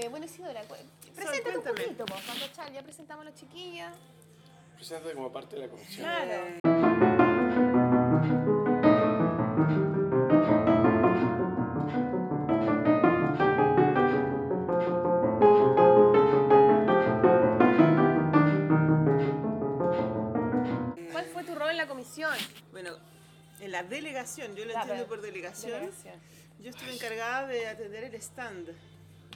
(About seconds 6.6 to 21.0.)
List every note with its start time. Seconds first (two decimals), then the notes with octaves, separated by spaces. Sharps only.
6.64 E3 E4
6.82 A3 F4
7.01 A2 F#4
7.19 A2 F4
7.38 B3
7.56 B3
7.74 B2
7.92 B2
8.11 D#3
8.29 B3
8.47 G#3
8.66 B3
8.83 A2 D#4
9.01 A3
9.20 E3
9.39 A2
9.57 D#3
9.75 G3
9.94 G3
10.12 C3
10.30 E3 D#4
10.47 A2 D#4
10.67 A2 E4
10.84 A2 F4
11.03 F#3 F4
11.22 A#2
11.39 F#3
11.57 A#2
11.76 D3
11.94 B3
12.13 F#3
12.31 D3
12.49 A2 E4
12.67 A2 D4
12.85 A2 D#4
13.04 E3 F4
13.22 D3
13.40 D3 G4
13.58 D3 G#4
13.77 D3 F#4
13.96 B3 G4
14.13 C#3
14.31 C#3
14.51 F#3
14.68 F3
14.87 F3
15.05 F3
15.23 A2
15.41 G#3 G#4
15.60 C3
15.77 F3 G#4
15.96 G#3
16.14 C#3 A4
16.33 C#3
16.50 C#3 G#4
16.69 A3
16.88 F3 G4
17.06 A2
17.23 F3 F#4
17.42 A2
17.60 B3 F4
17.78 D#3 E4
17.97 B3 G4
18.16 D#3
18.33 D#3 D4
18.52 G3
18.70 D#3
18.88 D#3
19.06 C#3
19.25 C#3
19.44 A3
19.61 C#3
19.80 F3
19.98 A2
20.16 A2
20.35 A#3
20.52 B3
20.70 A#2